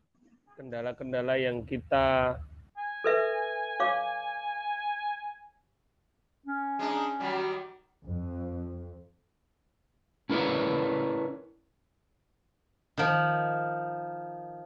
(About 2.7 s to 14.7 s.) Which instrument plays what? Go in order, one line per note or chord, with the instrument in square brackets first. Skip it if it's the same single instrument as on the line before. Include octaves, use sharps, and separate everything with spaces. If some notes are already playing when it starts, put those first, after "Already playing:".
[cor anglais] G#5
[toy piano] A4 B4 E5
C#5 F5 D6
[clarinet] C#4
[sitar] G#3 D4 D#4
D#3 F#3 G3
[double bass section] F2
[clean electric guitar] C#4 E4 A#4 B4 C#5 D5
[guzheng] D#3 F3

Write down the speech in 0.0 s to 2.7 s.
kendala-kendala yang kita